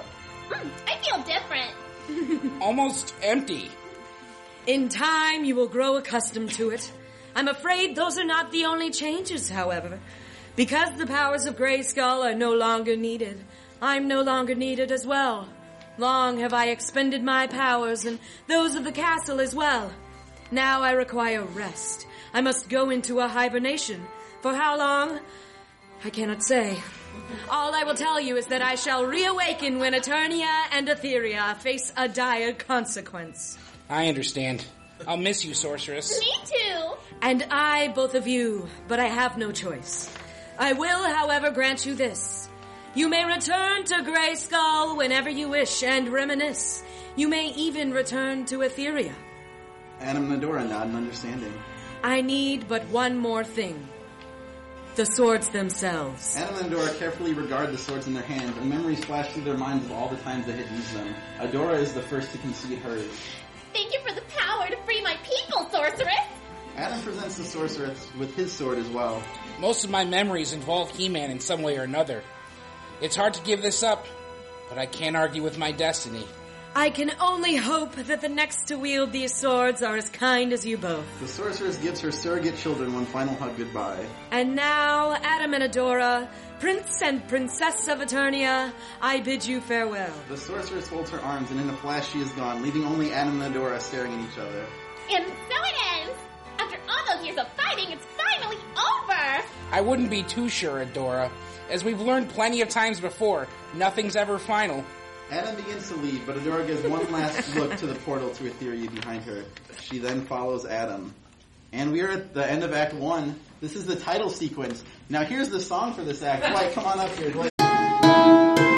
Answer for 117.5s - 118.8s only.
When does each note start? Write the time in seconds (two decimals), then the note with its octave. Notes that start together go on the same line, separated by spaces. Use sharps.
117.59 G#4
118.03 E4
118.57 C5